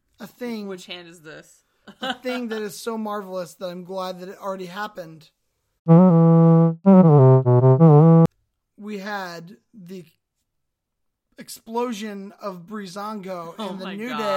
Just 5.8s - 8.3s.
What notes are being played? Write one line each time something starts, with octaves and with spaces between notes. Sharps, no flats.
E3
F#3
E3
G3
F#3
E3
D3
C3
B2
C3
E3
D3
E3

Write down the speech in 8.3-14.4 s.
We had the explosion of Breezango Oh and the New God.